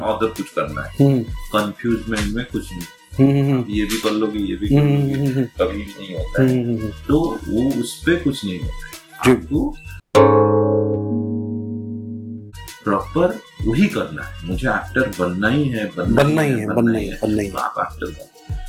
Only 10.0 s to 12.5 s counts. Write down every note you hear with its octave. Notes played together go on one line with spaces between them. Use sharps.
G#2 C#4 A4 C5
A#3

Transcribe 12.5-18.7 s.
प्रॉपर वही करना है। मुझे एक्टर बनना ही है बनना ही है बनना ही है बनना ही तो आप एक्टर बनो। हम्म,